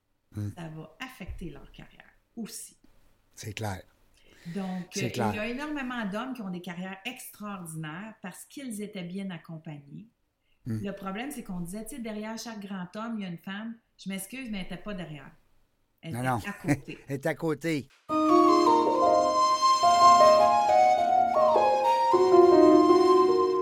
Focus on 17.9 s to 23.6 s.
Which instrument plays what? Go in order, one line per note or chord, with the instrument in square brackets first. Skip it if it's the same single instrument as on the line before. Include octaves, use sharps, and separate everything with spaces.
[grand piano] D#4 [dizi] D#6
[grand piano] F4 [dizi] C#6
[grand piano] G#4 [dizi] C6
[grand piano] A#4 [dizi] A#5
[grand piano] C5
[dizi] C6
[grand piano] F5
D#5
F5
F5
D#5
[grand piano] F5 [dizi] G#5
[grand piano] D#5 [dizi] F#5
[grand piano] F5 [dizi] F#5
[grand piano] F5
[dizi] F#5
[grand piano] D#5 [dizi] C#6
[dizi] C6
A#5
[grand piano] C5 [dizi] G#5
[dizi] A#5
[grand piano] F#4 [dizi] C6
[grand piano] F4
[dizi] C6
[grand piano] D#4
F4
F#4
A#4